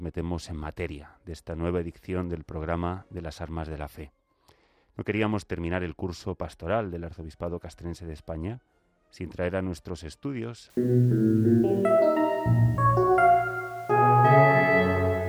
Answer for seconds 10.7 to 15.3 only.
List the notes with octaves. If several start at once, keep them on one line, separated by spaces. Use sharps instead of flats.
B2
A2
A#2
G3
E5
D#4
A#5
A#1
C#5
F#4
F5
B2 G#4
C#3 A4 E5
F#2 A4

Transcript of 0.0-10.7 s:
metemos en materia de esta nueva edición del programa de las armas de la fe. No queríamos terminar el curso pastoral del Arzobispado Castrense de España sin traer a nuestros estudios